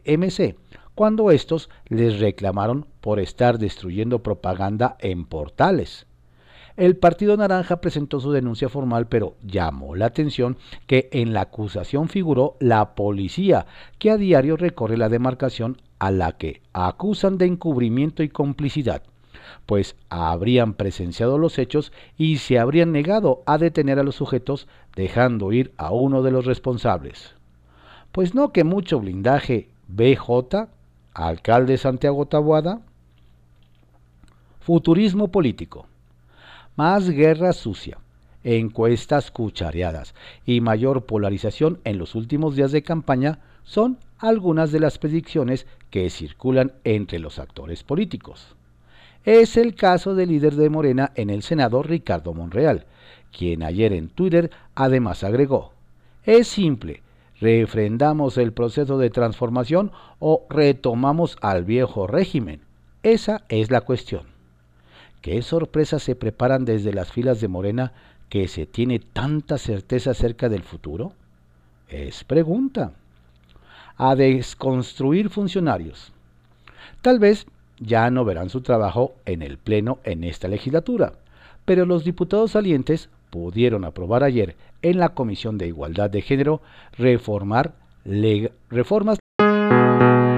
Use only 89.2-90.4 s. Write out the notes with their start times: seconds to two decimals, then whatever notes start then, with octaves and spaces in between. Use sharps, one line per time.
89.39 G#3 G#4
89.70 B2
90.00 B2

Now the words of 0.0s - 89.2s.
MC, cuando estos les reclamaron por estar destruyendo propaganda en portales. El Partido Naranja presentó su denuncia formal, pero llamó la atención que en la acusación figuró la policía, que a diario recorre la demarcación a la que acusan de encubrimiento y complicidad, pues habrían presenciado los hechos y se habrían negado a detener a los sujetos, dejando ir a uno de los responsables. Pues no que mucho blindaje. BJ alcalde Santiago Tabuada, futurismo político, más guerra sucia, encuestas cuchareadas y mayor polarización en los últimos días de campaña son algunas de las predicciones que circulan entre los actores políticos. Es el caso del líder de Morena en el Senado, Ricardo Monreal, quien ayer en Twitter además agregó, es simple, ¿Refrendamos el proceso de transformación o retomamos al viejo régimen? Esa es la cuestión. ¿Qué sorpresas se preparan desde las filas de Morena que se tiene tanta certeza acerca del futuro? Es pregunta. A desconstruir funcionarios. Tal vez ya no verán su trabajo en el Pleno en esta legislatura, pero los diputados salientes pudieron aprobar ayer en la Comisión de Igualdad de Género reformar reformas